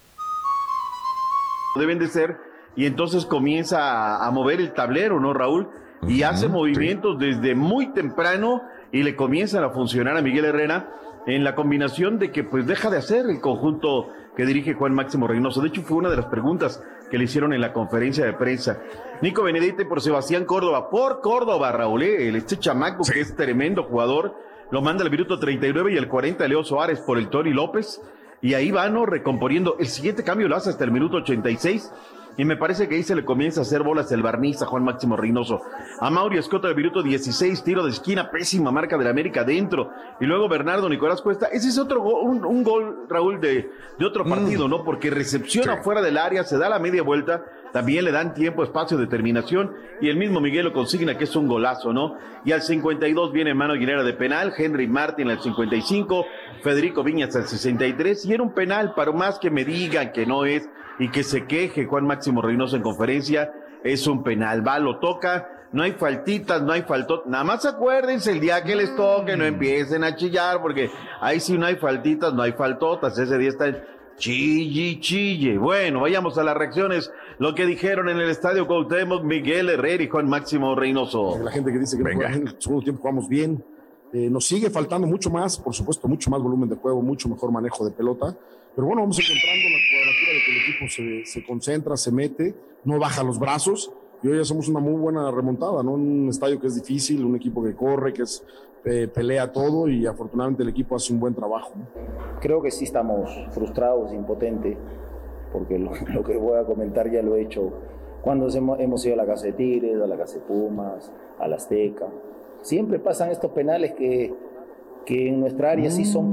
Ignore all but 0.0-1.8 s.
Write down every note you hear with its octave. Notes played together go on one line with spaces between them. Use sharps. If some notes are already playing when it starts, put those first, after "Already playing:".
D#6
C#6
C6
B5
B5
C6
C6
C#6
C6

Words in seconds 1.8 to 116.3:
deben de ser. Y entonces comienza a, a mover el tablero, ¿no, Raúl? Y hace movimientos desde muy temprano y le comienzan a funcionar a Miguel Herrera en la combinación de que pues deja de hacer el conjunto que dirige Juan Máximo Reynoso. De hecho, fue una de las preguntas que le hicieron en la conferencia de prensa. Nico Benedite por Sebastián Córdoba, por Córdoba, Raúl, ¿eh? el este chamaco que es tremendo jugador, lo manda al minuto 39 y el 40 Leo Suárez por el Tori López. Y ahí va, ¿no? Recomponiendo. El siguiente cambio lo hace hasta el minuto 86. Y me parece que ahí se le comienza a hacer bolas el barniz a Juan Máximo Reynoso. A Mauri Escota del minuto 16, tiro de esquina, pésima marca del América dentro. Y luego Bernardo Nicolás Cuesta. Ese es otro gol, un, un gol, Raúl, de, de otro partido, ¿no? Porque recepciona fuera del área, se da la media vuelta, también le dan tiempo, espacio, determinación. Y el mismo Miguel lo consigna, que es un golazo, ¿no? Y al 52 viene Mano Aguilera de penal, Henry Martin al 55, Federico Viñas al 63. Y era un penal, para más que me digan que no es y que se queje Juan Máximo Reynoso en conferencia, es un penal. Va, lo toca, no hay faltitas, no hay faltot. Nada más acuérdense el día que les toque, no empiecen a chillar, porque ahí sí no hay faltitas, no hay faltotas. Ese día está chille, chille. Bueno, vayamos a las reacciones. Lo que dijeron en el estadio Cuauhtémoc, Miguel Herrera y Juan Máximo Reynoso. La gente que dice que juega bien, el segundo tiempo jugamos bien. Eh, nos sigue faltando mucho más, por supuesto, mucho más volumen de juego, mucho mejor manejo de pelota. Pero bueno, vamos encontrando la cuadratura el equipo se, se concentra, se mete, no baja los brazos. Y hoy hacemos una muy buena remontada, ¿no? Un estadio que es difícil, un equipo que corre, que es, eh, pelea todo y afortunadamente el equipo hace un buen trabajo. Creo que sí estamos frustrados, impotentes, porque lo, lo que voy a comentar ya lo he hecho cuando hemos, hemos ido a la casa de Tigres, a la casa de Pumas, a la Azteca. Siempre pasan estos penales que, que en nuestra área sí son